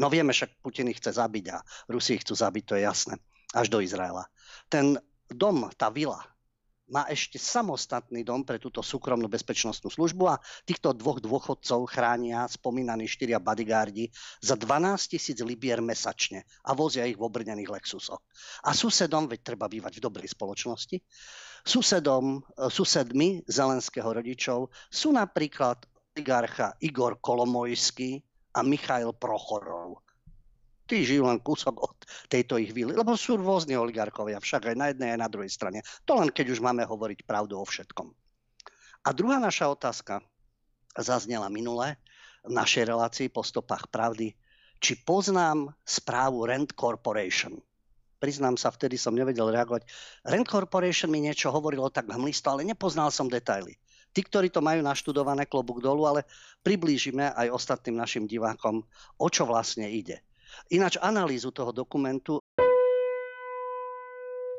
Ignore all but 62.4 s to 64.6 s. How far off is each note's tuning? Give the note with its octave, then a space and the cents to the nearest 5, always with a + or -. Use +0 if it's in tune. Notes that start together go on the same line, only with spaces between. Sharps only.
B4 +20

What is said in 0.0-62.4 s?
No vieme, však Putin ich chce zabiť a Rusi ich chcú zabiť, to je jasné. Až do Izraela. Ten dom, tá vila, má ešte samostatný dom pre túto súkromnú bezpečnostnú službu a týchto dvoch dôchodcov chránia spomínaní štyria bodyguardi za 12 tisíc libier mesačne a vozia ich v obrnených Lexusoch. A susedom, veď treba bývať v dobrej spoločnosti, susedom, e, susedmi Zelenského rodičov sú napríklad oligarcha Igor Kolomojský a Michail Prochorov tí žijú len kúsok od tejto ich vily, lebo sú rôzni oligarkovia, však aj na jednej, aj na druhej strane. To len keď už máme hovoriť pravdu o všetkom. A druhá naša otázka zaznela minule v našej relácii po stopách pravdy, či poznám správu Rent Corporation. Priznám sa, vtedy som nevedel reagovať. Rent Corporation mi niečo hovorilo tak hmlisto, ale nepoznal som detaily. Tí, ktorí to majú naštudované klobúk dolu, ale priblížime aj ostatným našim divákom, o čo vlastne ide. Ináč analýzu toho dokumentu